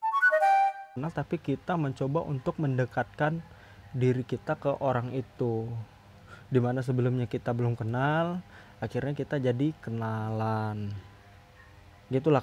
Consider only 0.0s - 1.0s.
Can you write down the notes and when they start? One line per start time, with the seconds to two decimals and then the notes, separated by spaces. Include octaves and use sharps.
0.03 A5
0.12 C#6
0.22 F#6
0.31 D#5
0.41 G5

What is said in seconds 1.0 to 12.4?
kenal tapi kita mencoba untuk mendekatkan diri kita ke orang itu. Di mana sebelumnya kita belum kenal akhirnya kita jadi kenalan gitulah